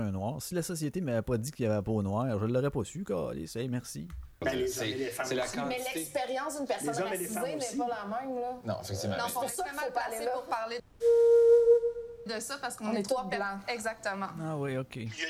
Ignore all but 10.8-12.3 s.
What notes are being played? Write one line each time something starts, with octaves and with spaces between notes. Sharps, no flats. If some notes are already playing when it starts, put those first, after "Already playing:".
A#4